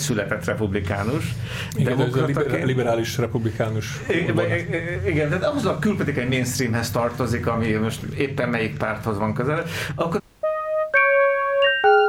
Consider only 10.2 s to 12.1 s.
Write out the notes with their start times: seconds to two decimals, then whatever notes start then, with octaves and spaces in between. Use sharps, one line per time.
10.43 D#5
10.94 C#5 G6 C#7 D7
11.62 G6 A#6 F7
11.84 G#4 G5 F6 F#6